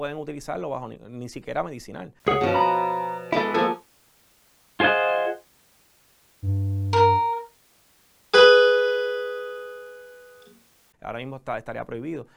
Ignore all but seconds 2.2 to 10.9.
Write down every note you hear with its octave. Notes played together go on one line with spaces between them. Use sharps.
C#2 G#4 C#5 F#5
G2 B2 F3 C#4
A#5 B5
G#3 B3 E4 A4 D6
F3 A#3 A4 G#5
F4 G#4 C5 D#5 F#5
G2
A#4
G#4 B4 B5